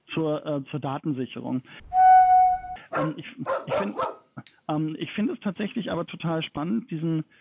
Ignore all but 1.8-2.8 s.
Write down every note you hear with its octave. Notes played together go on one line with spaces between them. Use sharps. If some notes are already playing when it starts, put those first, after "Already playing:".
F#5